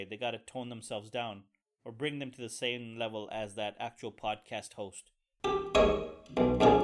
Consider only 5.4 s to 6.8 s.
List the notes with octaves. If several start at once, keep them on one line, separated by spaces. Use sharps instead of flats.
G4
D#2 G#2 C#5 D#5 C#6 D#6
B1
A#1 F2 A#2 G#4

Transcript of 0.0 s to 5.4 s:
They got to tone themselves down or bring them to the same level as that actual podcast host,